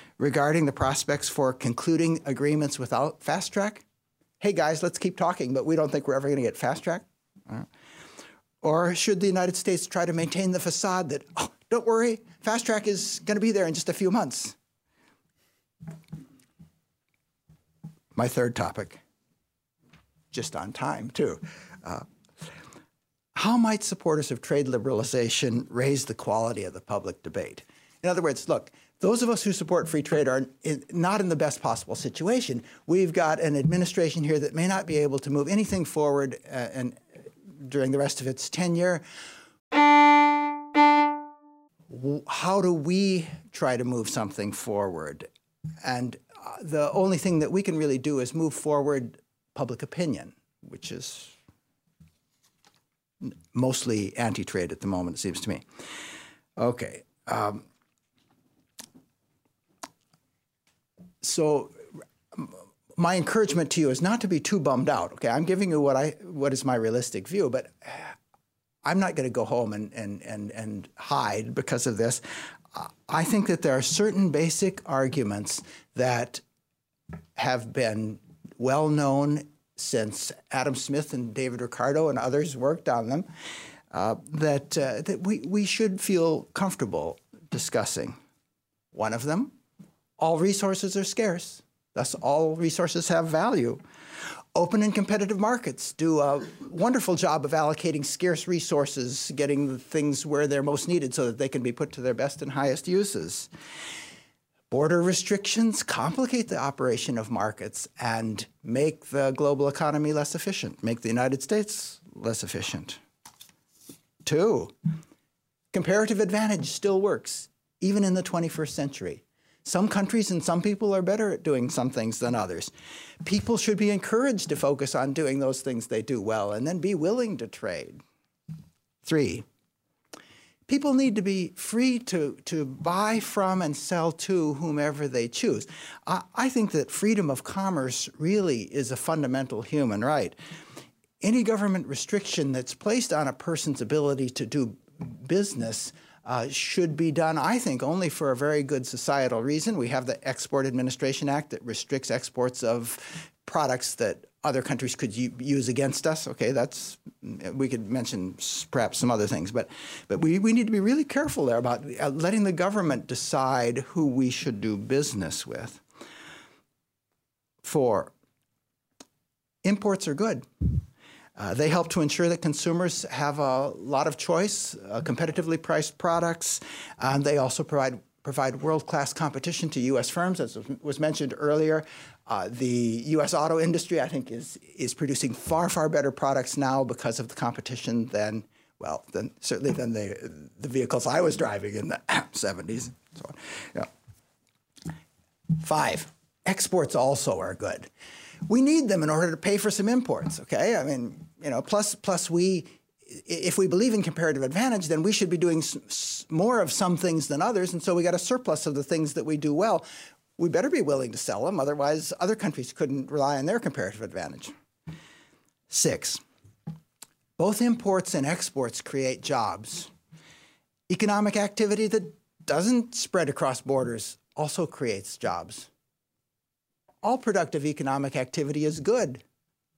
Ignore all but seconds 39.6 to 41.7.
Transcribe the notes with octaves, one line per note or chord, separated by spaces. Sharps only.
D4
D4